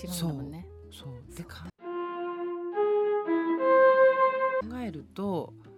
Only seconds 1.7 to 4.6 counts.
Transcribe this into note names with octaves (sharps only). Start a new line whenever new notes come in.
F4
G#4
E4
C5
C5